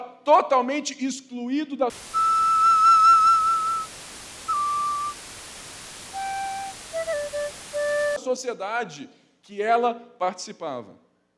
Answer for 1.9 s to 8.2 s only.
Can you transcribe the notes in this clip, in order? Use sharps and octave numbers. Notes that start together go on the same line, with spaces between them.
E6
E6
D6
G5
E5
E5
D5
D5
D5